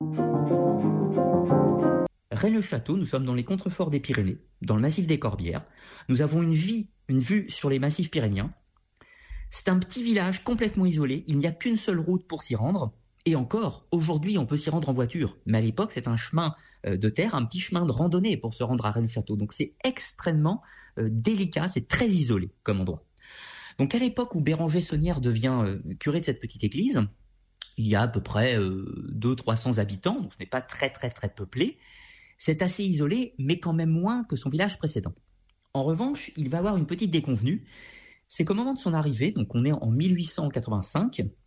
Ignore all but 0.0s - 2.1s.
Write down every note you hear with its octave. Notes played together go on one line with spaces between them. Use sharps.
D#3
A#3 F4
D3
F3 C4 F4
G#2
D#3 G#3
G3
C4 F4
F2
D3 G#3 C4 G4
F3
C4 D#4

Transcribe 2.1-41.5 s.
Rennes-le-Château, nous sommes dans les contreforts des Pyrénées, dans le massif des Corbières. Nous avons une vie, une vue sur les massifs pyrénéens. C'est un petit village complètement isolé, il n'y a qu'une seule route pour s'y rendre. Et encore, aujourd'hui, on peut s'y rendre en voiture. Mais à l'époque, c'est un chemin euh, de terre, un petit chemin de randonnée pour se rendre à Rennes-le-Château. Donc c'est extrêmement euh, délicat, c'est très isolé comme endroit. Donc à l'époque où Béranger Saunière devient euh, curé de cette petite église, il y a à peu près euh, 200-300 habitants, donc ce n'est pas très très très peuplé. C'est assez isolé, mais quand même moins que son village précédent. En revanche, il va avoir une petite déconvenue. C'est qu'au moment de son arrivée, donc on est en 1885,